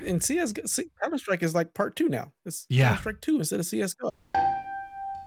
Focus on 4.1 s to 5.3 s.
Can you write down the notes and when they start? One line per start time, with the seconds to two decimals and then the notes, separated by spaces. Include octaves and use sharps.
4.34 G5